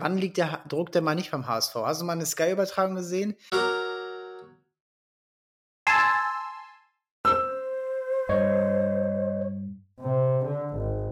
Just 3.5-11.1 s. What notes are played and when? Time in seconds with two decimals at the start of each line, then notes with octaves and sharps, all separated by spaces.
3.52 F#3 A#4 A#5 D6
5.87 G#5 A5 C6 E6
7.25 C5 E6
8.29 G2 C#5 D#5
10.01 C3
10.45 D3
10.75 G#1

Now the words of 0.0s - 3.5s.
wann liegt der Druck denn mal nicht beim HSV? Hast du mal eine Sky-Übertragung gesehen?